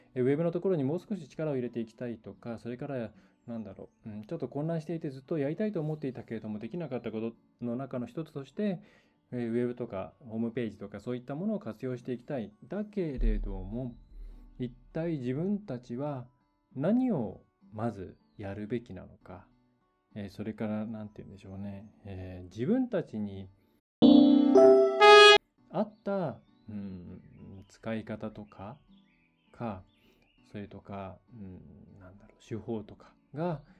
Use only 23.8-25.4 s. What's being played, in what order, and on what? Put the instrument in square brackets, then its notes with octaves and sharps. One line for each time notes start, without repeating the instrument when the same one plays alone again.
[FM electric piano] A#3 C4 D4
G4 E5
[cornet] G#4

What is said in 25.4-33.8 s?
合った、うん、使い方とか、か、それとか、うん、なんだろう、手法とかが